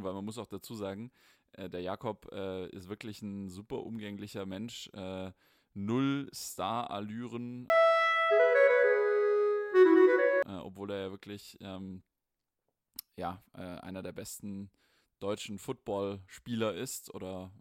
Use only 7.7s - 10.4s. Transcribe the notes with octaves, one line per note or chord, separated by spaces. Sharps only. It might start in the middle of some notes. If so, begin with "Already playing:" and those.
Already playing: E5
G#4
B4
C#5
B4
G#4
F#4
E4
F#4
B4
C#5